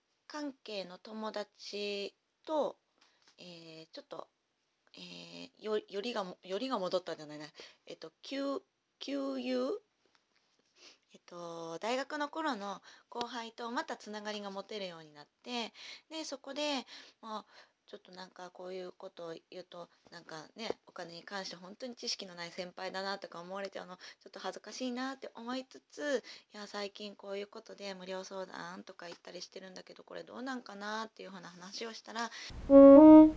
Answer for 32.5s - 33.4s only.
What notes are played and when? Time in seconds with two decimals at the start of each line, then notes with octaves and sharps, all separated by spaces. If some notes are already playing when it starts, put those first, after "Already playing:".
32.71 C#4
32.99 D#4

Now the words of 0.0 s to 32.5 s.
関係の友達と、えーちょっと、えーよよりがよりが戻ったんじゃないな。えっと給給油えっと、大学の頃の後輩とまたつながりが持てるようになってでそこで、まあ、ちょっとなんかこういうことを言うとなんかねお金に関して本当に知識のない先輩だなとか思われちゃうのちょっと恥ずかしいなって思いつついや最近こういうことで無料相談とか言ったりしてるんだけどこれどうなんかなっていうふうな話をしたらや